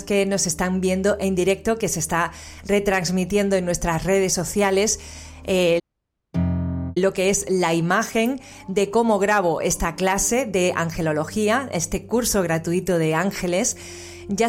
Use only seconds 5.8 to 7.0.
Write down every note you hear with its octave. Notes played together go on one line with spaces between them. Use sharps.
F2 C3 D#4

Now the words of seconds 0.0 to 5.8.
que nos están viendo en directo, que se está retransmitiendo en nuestras redes sociales. Eh,